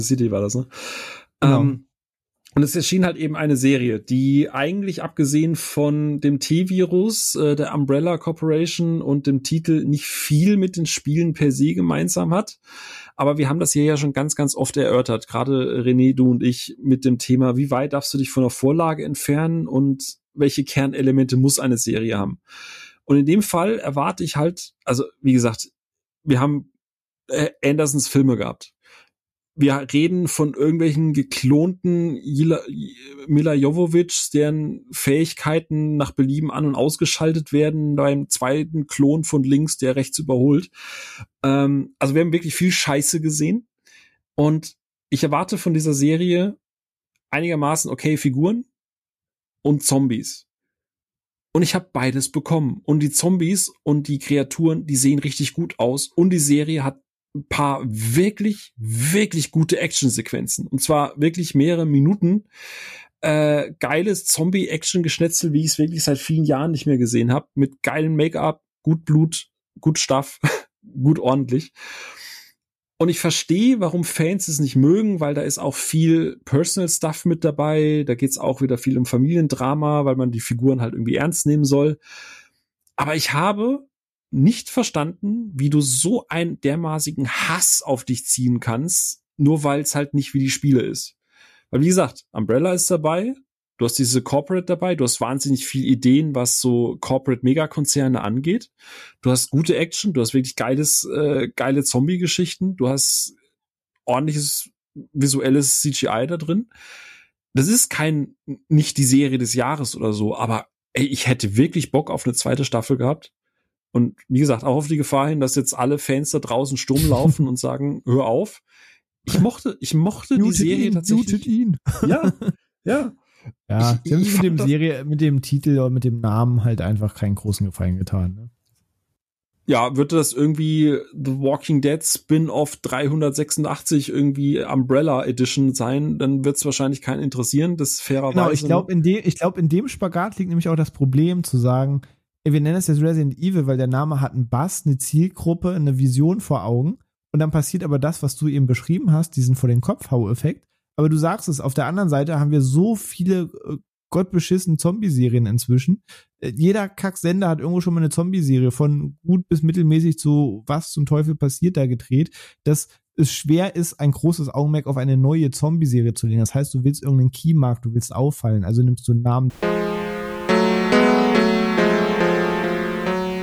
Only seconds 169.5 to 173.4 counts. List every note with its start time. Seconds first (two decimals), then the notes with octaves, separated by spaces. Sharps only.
169.62 F3 G#3
170.49 F#3 A3
170.92 G#3 B3
171.35 F#3 A3
171.77 F3 G#3
172.20 F3 G#3
172.64 F3
173.06 F#3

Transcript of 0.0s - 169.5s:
City war das, ne? Genau. Ähm, und es erschien halt eben eine Serie, die eigentlich abgesehen von dem T-Virus, äh, der Umbrella Corporation und dem Titel nicht viel mit den Spielen per se gemeinsam hat. Aber wir haben das hier ja schon ganz, ganz oft erörtert. Gerade René, du und ich mit dem Thema, wie weit darfst du dich von der Vorlage entfernen und welche Kernelemente muss eine Serie haben? Und in dem Fall erwarte ich halt, also wie gesagt, wir haben äh, Andersons Filme gehabt wir reden von irgendwelchen geklonten Mila Jovovich, deren Fähigkeiten nach Belieben an- und ausgeschaltet werden, beim zweiten Klon von links, der rechts überholt. Ähm, also wir haben wirklich viel Scheiße gesehen. Und ich erwarte von dieser Serie einigermaßen okay Figuren und Zombies. Und ich habe beides bekommen. Und die Zombies und die Kreaturen, die sehen richtig gut aus. Und die Serie hat paar wirklich, wirklich gute Actionsequenzen. Und zwar wirklich mehrere Minuten. Äh, geiles Zombie-Action-Geschnetzel, wie ich es wirklich seit vielen Jahren nicht mehr gesehen habe. Mit geilem Make-up, gut Blut, gut Stuff, gut ordentlich. Und ich verstehe, warum Fans es nicht mögen, weil da ist auch viel Personal Stuff mit dabei. Da geht's auch wieder viel um Familiendrama, weil man die Figuren halt irgendwie ernst nehmen soll. Aber ich habe nicht verstanden, wie du so einen dermaßigen Hass auf dich ziehen kannst, nur weil es halt nicht wie die Spiele ist. Weil wie gesagt, Umbrella ist dabei, du hast diese Corporate dabei, du hast wahnsinnig viel Ideen, was so Corporate Megakonzerne angeht. Du hast gute Action, du hast wirklich geiles, äh, geile Zombie-Geschichten, du hast ordentliches visuelles CGI da drin. Das ist kein, nicht die Serie des Jahres oder so, aber ey, ich hätte wirklich Bock auf eine zweite Staffel gehabt. Und wie gesagt, auch auf die Gefahr hin, dass jetzt alle Fans da draußen stumm laufen und sagen, hör auf. Ich mochte, ich mochte die Serie ihn, tatsächlich. ihn. Ja, ja. Ja, ich, sie haben mit dem Serie, mit dem Titel oder mit dem Namen halt einfach keinen großen Gefallen getan. Ne? Ja, würde das irgendwie The Walking Dead Spin-off 386 irgendwie Umbrella Edition sein, dann wird es wahrscheinlich keinen interessieren, das fairerweise. Genau, ich glaube, in dem, ich glaube, in dem Spagat liegt nämlich auch das Problem zu sagen, wir nennen es jetzt Resident Evil, weil der Name hat einen Bass, eine Zielgruppe, eine Vision vor Augen. Und dann passiert aber das, was du eben beschrieben hast, diesen vor den Kopf-Hau-Effekt. Aber du sagst es, auf der anderen Seite haben wir so viele äh, gottbeschissen Zombie-Serien inzwischen. Äh, jeder Kacksender hat irgendwo schon mal eine Zombie-Serie von gut bis mittelmäßig zu was zum Teufel passiert da gedreht, dass es schwer ist, ein großes Augenmerk auf eine neue Zombie-Serie zu legen. Das heißt, du willst irgendeinen Keymark, du willst auffallen, also nimmst du einen Namen,